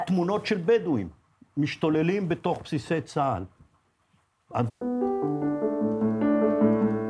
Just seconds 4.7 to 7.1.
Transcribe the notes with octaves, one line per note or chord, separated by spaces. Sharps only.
B3
G4
D3
D4
A3
A2
A2
D4
A3
A2
A2